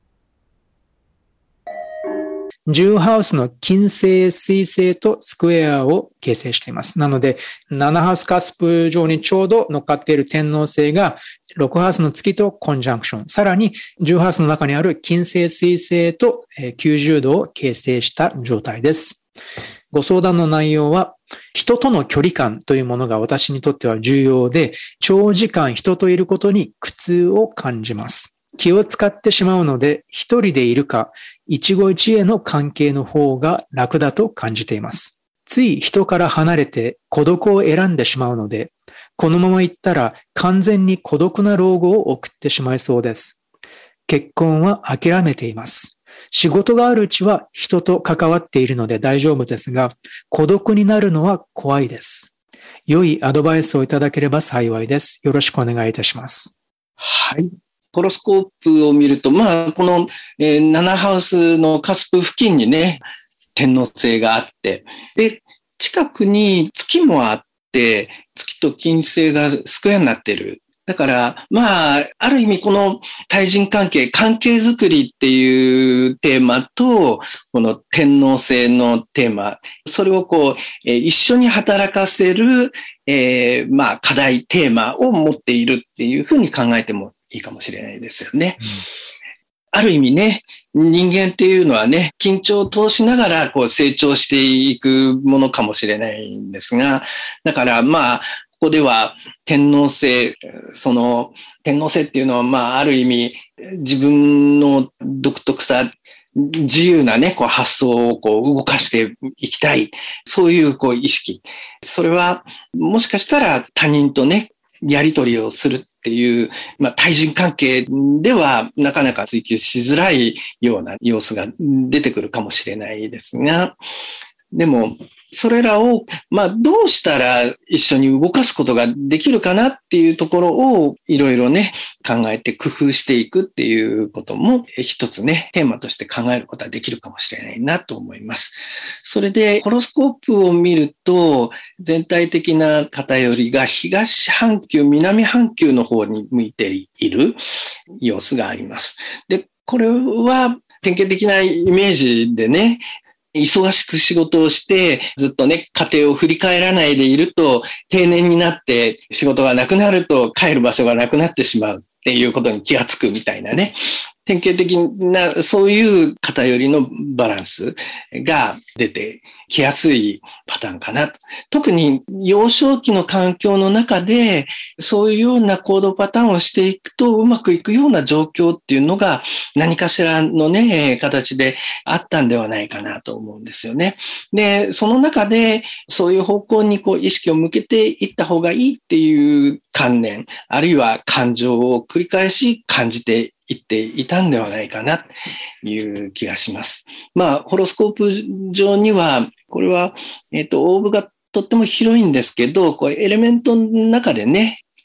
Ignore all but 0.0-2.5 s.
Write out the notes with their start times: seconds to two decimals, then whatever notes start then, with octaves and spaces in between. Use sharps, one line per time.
1.67 D#5 F5
2.04 D#4 F#4 G4